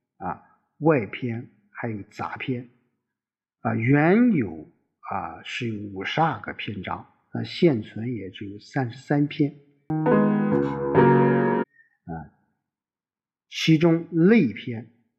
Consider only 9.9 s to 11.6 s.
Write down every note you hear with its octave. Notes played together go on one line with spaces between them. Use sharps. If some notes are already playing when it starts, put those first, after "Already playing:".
Already playing: D#3
B3
G#3
C#2
C#3 F#3 A#3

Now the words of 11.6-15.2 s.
啊，其中内篇